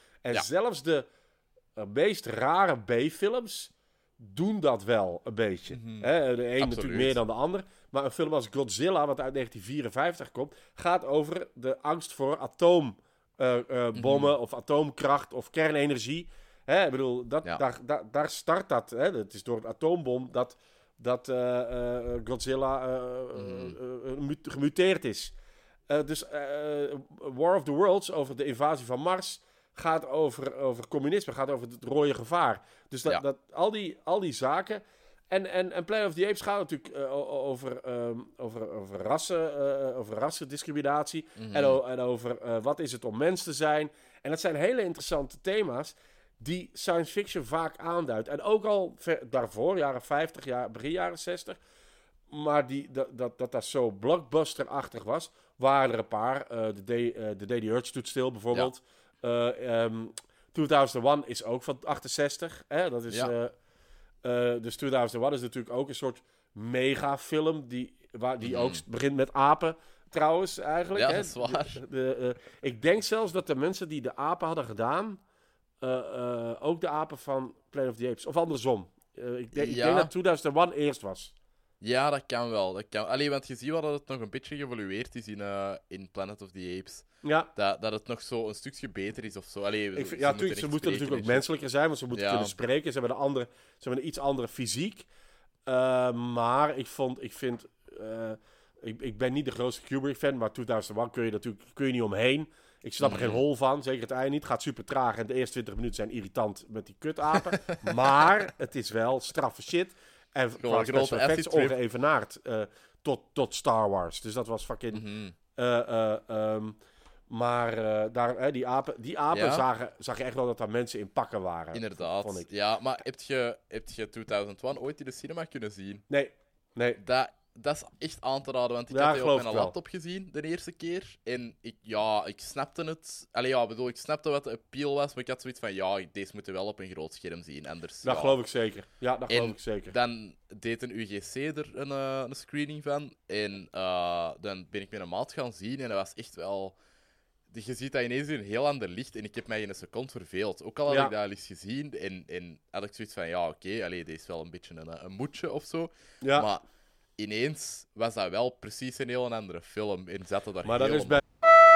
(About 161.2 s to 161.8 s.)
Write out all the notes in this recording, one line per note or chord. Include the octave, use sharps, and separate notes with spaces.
E5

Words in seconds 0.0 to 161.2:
En Ja. zelfs de eh, meest rare B-films doen dat wel een beetje. Mhm. De een Absoluut. natuurlijk meer dan de ander. Maar een film als Godzilla, wat uit 1954 komt, gaat over de angst voor atoombommen Mhm. of atoomkracht of kernenergie. Hè, ik bedoel, dat, Ja. daar, daar, daar start dat. Hè. Het is door een atoombom dat, dat eh, eh, Godzilla mut- gemuteerd is. Dus War of the Worlds over de invasie van Mars gaat over, over communisme, gaat over het rode gevaar. Dus dat, Ja. dat, al, die, al die zaken. En, en, en Planet of the Apes gaat natuurlijk over, ehm, over, over, rassen, eh, over rassendiscriminatie. Mhm. En, over wat is het om mens te zijn. En dat zijn hele interessante thema's die science fiction vaak aanduidt. En ook al ver- daarvoor, jaren 50, jaar, begin jaren 60. Maar die, dat, dat, dat dat zo blockbuster-achtig was, waren er een paar. Eh, de, Day, eh, de Day the Earth stood stil bijvoorbeeld. Eh, ehm, 2001 is ook van 68. Hè? Dat is, Ja. eh, eh, dus 2001 is natuurlijk ook een soort megafilm die, waar, die Mhm. ook begint met apen. Trouwens, eigenlijk. Ja, hè? dat is waar. De- de, eh, ik denk zelfs dat de mensen die de apen hadden gedaan, eh, eh, ook de apen van Planet of the Apes, of andersom. Eh, ik, denk, ik Ja. denk dat 2001 eerst was. Ja, dat kan wel. Dat kan. Allee, want je ziet wel dat het nog een beetje geëvolueerd is in, eh, in Planet of the Apes. Ja, Dat, dat het nog zo een stukje beter is of zo. Allee, ik vind, ja tuurlijk, ze moeten natuurlijk ook menselijker zijn, want ze moeten Ja. kunnen spreken. Ze hebben, een andere, ze hebben een iets andere fysiek. Eh, maar ik vond, ik vind, eh, ik, ik ben niet de grootste Kubrick-fan, maar 2001 kun je natuurlijk kun je niet omheen. Ik snap er geen hol van, zeker het einde niet. Het gaat super traag en de eerste 20 minuten zijn irritant met die kutapen. maar het is wel straffe shit. En qua grote special effects ongeëvenaard eh, tot, tot Star Wars. Dus dat was fucking... Mhm. eh, eh, ehm, maar daar, hè, die apen, die apen Ja. zagen, zag je echt wel dat daar mensen in pakken waren. Inderdaad. Vond ik. Ja, maar heb je, heb je 2001 ooit in de cinema kunnen zien? Nee, nee. Dat, dat is echt aan te raden, want ik Ja, had die op mijn laptop gezien de eerste keer. En ik, ja, ik snapte het. Allee, ja, bedoel, ik snapte wat de appeal was, maar ik had zoiets van, ja, deze moeten we wel op een groot scherm zien. Anders, Dat ja. geloof ik zeker. Ja, dat geloof ik zeker. Dan deed een UGC er een, eh, een screening van. En eh, dan ben ik met een maat gaan zien en dat was echt wel... Je ziet dat ineens in een heel ander licht en ik heb mij in een seconde verveeld. Ook al had Ja. ik dat al eens gezien en, en had ik zoiets van, ja, oké, allee, dit is wel een beetje een, een moedje of zo. Ja, Maar ineens was dat wel precies een heel andere film en zette daar dat is bij